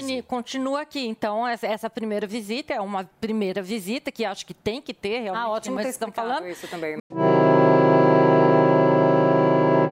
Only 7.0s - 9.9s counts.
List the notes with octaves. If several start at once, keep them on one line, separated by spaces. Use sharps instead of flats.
C3 D#3 F#3 E4